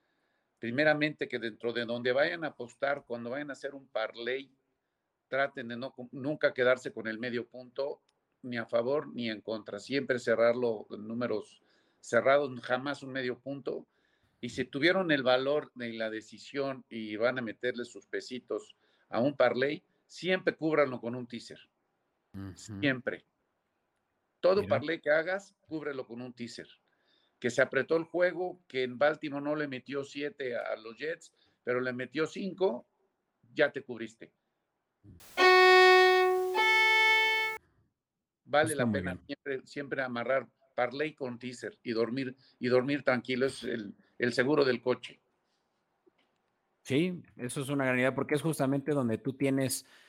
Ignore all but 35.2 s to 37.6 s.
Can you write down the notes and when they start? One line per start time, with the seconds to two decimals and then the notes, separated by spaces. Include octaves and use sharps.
35.38 F#4
36.55 A4